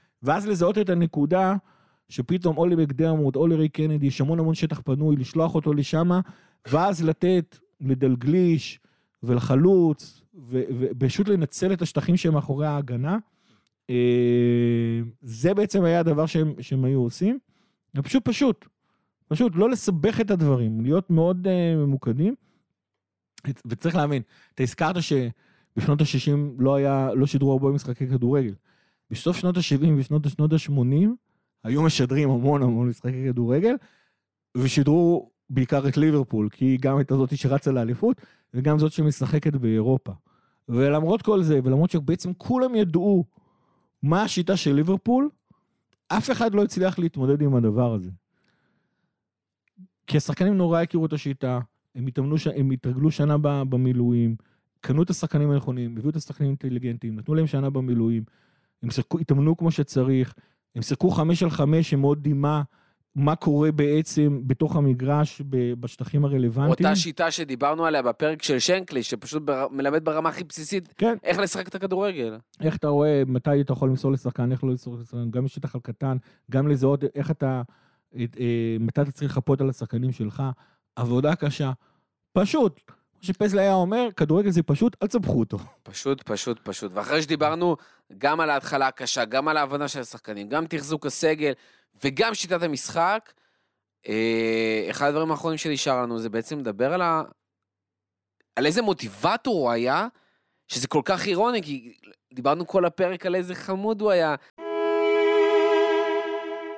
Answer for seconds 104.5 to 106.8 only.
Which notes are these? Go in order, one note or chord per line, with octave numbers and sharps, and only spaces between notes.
E4 G#4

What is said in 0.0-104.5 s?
ואז לזהות את הנקודה שפתאום אולי מקדרמוט, אולי קנדי, יש המון המון שטח פנוי, לשלוח אותו לשם, ואז לתת לדלגליש ולחלוץ, ופשוט לנצל את השטחים שהם מאחורי ההגנה. אה, זה בעצם היה הדבר שהם, שהם היו עושים. פשוט פשוט, פשוט לא לסבך את הדברים, להיות מאוד uh, ממוקדים. וצריך להבין, אתה הזכרת שבשנות ה-60 לא לא שידרו הרבה משחקי כדורגל. בסוף שנות ה-70 ושנות שנות ה-80 היו משדרים המון המון משחקי כדורגל, ושידרו בעיקר את ליברפול, כי היא גם הייתה זאתי שרצה לאליפות, וגם זאת שמשחקת באירופה. ולמרות כל זה, ולמרות שבעצם כולם ידעו מה השיטה של ליברפול, אף אחד לא הצליח להתמודד עם הדבר הזה. כי השחקנים נורא הכירו את השיטה, הם התאמנו, הם התרגלו שנה במילואים, קנו את השחקנים הנכונים, הביאו את השחקנים האינטליגנטים, נתנו להם שנה במילואים, הם שחקו, התאמנו כמו שצריך, הם שיחקו חמש על חמש שמאוד דימה מה קורה בעצם בתוך המגרש בשטחים הרלוונטיים. אותה שיטה שדיברנו עליה בפרק של שנקלי, שפשוט בר... מלמד ברמה הכי בסיסית כן. איך לשחק את הכדורגל. איך אתה רואה מתי אתה יכול למסור לשחקן, איך לא למסור לשחקן, גם בשטח על קטן, גם לזהות איך אתה, מתי אתה צריך לחפות על השחקנים שלך. עבודה קשה. פשוט. כמו שפזל היה אומר, כדורגל זה פשוט, אל תסבכו אותו. פשוט, פשוט, פשוט. ואחרי שדיברנו גם על ההתחלה הקשה, גם על ההבנה של השחקנים, גם תחזוק הסגל, וגם שיטת המשחק, אה, אחד הדברים האחרונים שנשאר לנו זה בעצם לדבר על, ה... על איזה מוטיבטור הוא היה, שזה כל כך אירוני, כי דיברנו כל הפרק על איזה חמוד הוא היה,